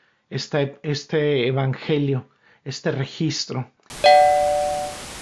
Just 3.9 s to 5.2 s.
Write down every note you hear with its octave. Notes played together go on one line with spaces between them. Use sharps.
D5 F#5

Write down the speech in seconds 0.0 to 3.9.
este, este Evangelio, este registro.